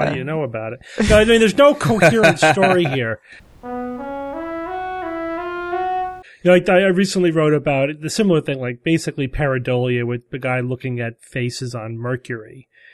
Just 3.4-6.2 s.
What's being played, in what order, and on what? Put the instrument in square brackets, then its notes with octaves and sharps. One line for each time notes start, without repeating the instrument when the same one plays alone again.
[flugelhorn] B3
C#4
E4
F#4
E4
F4
F#4